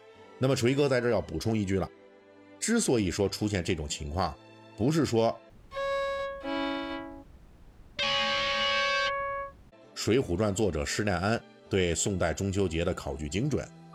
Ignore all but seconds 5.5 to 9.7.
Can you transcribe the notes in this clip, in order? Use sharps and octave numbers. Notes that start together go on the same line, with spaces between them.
C#5
C#4 E4
C5 C#5 G#5